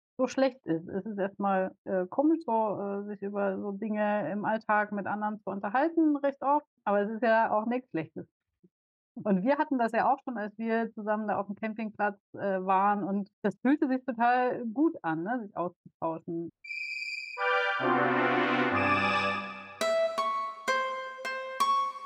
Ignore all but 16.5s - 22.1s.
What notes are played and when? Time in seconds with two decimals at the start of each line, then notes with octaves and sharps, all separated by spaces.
16.64 D7 D#7
17.37 B4 D5 G5 D6 F6 G6
17.79 C3 B3 C4 D4 F4 F#4
18.71 G2 D5 G#5 D6 D#6 E7
19.81 E5
20.18 C#6
20.68 C5
21.25 C5
21.60 C#6